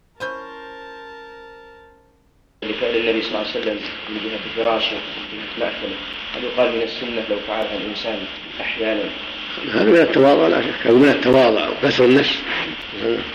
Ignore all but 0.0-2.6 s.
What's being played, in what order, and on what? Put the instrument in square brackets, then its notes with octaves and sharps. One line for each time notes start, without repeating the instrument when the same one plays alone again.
[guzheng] C#4 E4 G#5 [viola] A#4 A5 [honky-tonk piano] C5 G6